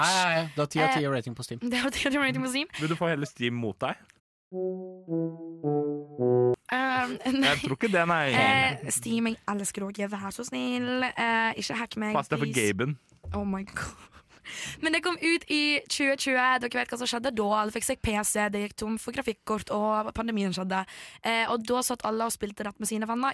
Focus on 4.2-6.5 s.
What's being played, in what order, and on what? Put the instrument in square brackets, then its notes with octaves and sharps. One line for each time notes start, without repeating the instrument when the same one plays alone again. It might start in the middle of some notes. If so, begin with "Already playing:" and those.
[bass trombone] F#3
E3
D3
B2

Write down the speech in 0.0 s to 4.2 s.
Nei, nei, nei. Det har ti av ti rating på Steam. Det har ti av ti rating på Steam. Vil du få hele Steam mot deg?